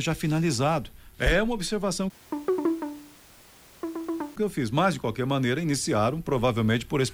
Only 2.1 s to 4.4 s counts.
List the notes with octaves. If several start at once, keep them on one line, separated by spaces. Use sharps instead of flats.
D4
F#4
D4
E4
D4
E4
E4
E4
D4